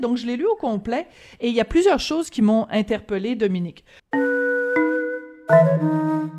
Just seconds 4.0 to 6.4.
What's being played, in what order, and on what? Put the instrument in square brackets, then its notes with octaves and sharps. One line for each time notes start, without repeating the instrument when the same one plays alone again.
[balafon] C#4 [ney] B4
[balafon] D#4
[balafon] D#3 E3 [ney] E5
[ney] C#5
D#4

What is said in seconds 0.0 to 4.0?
Donc, je l'ai lu au complet. Et il y a plusieurs choses qui m'ont interpellé, Dominique.